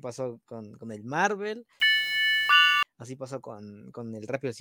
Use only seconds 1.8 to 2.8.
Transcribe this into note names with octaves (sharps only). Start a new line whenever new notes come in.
A6 C#7 F#7
D6 F#6 A6 F7 F#7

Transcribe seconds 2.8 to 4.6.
así pasó con, con el Rápidos